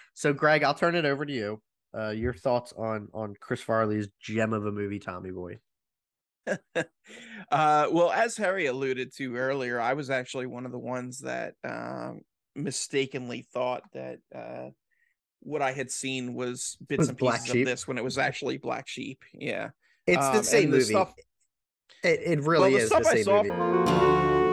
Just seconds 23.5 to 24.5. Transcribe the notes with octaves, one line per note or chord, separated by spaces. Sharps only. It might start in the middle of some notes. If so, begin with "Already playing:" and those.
Already playing: F2 F3 A#3
F4
F#4
D2 D3 F3 F4
F#4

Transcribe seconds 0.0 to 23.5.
So Greg, I'll turn it over to you. Uh, your thoughts on on Chris Farley's gem of a movie, Tommy Boy. uh, well, as Harry alluded to earlier, I was actually one of the ones that um, mistakenly thought that uh, what I had seen was bits Was and pieces of this when it was actually Black Sheep. Yeah, It's Um, the same the movie. stuff- it, it really well, the is stuff the I saw movie.